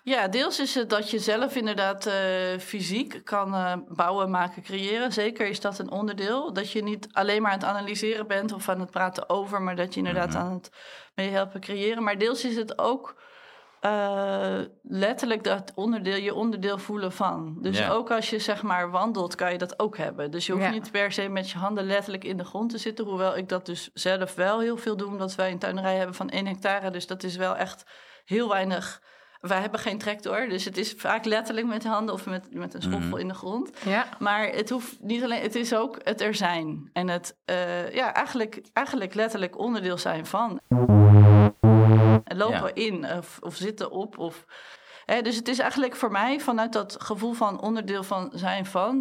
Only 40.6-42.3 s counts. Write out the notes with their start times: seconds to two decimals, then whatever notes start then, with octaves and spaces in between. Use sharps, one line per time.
40.72 B2
40.89 G#2
41.64 A2